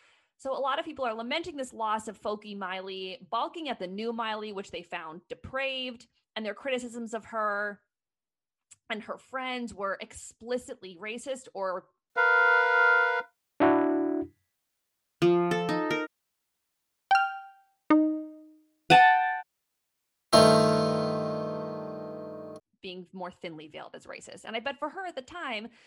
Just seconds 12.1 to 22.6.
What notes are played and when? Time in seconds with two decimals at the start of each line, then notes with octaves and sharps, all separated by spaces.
12.17 A#4 B4 F5
13.60 D4 E4 F#4
15.22 F3
15.51 A4
15.69 D#4
15.91 A#4
17.11 G5 F6
17.90 D#4
18.90 F#5 G5 A5 D#7
20.33 G2 D#3 A3 F4 C5 E5